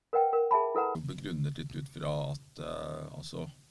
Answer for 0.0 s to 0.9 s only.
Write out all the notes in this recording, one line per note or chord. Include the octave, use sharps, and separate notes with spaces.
A#4 B4 D#5 F#5 G5
A#4
G#4 E5 A5 B5
E4 A4 B4 F#5 A#5